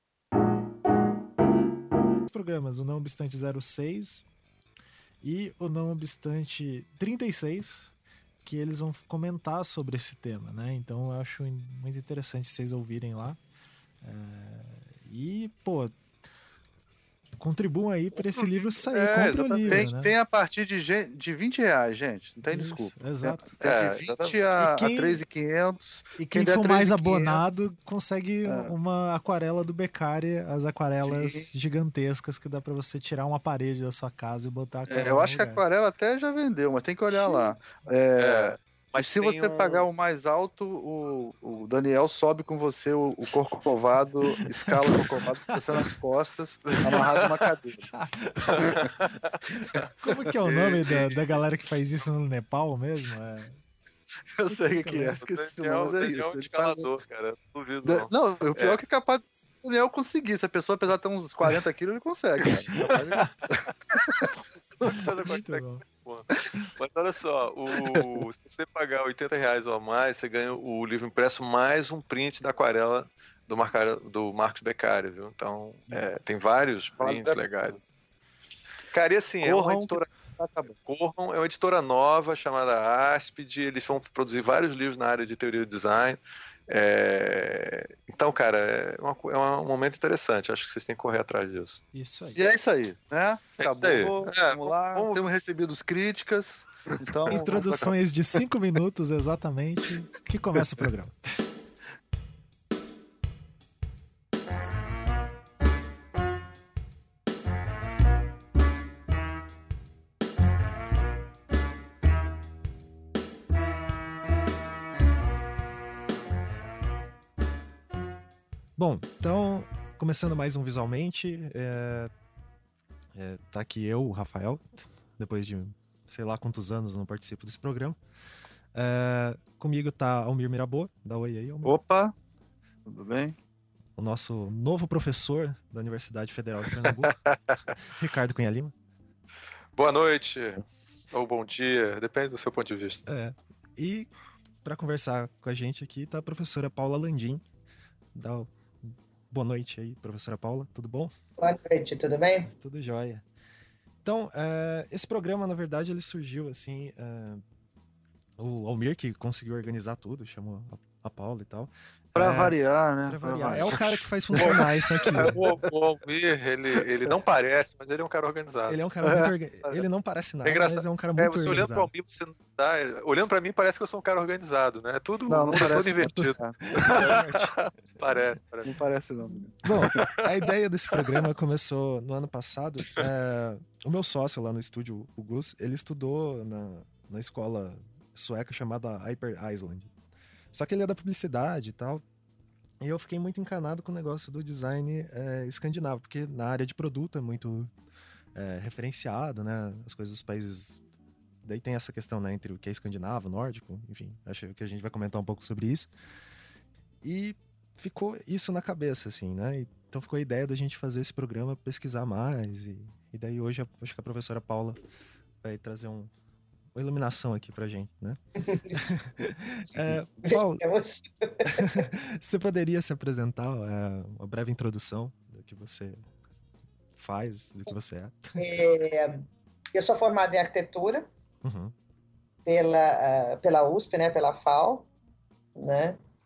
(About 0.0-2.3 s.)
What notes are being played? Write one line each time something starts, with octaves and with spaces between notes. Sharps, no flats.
A#1 A#2 G#3 D#4 F#4
A#1 A#2 G#3 D#4 F#4
C#2 C#3 F#3 A#3 E4
C#2 C#3 F#3 A#3 E4